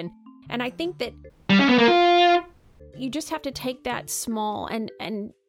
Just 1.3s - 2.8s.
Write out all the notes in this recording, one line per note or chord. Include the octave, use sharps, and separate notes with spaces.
G3
C#4
B3
A#3
F4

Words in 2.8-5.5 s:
you just have to take that small and and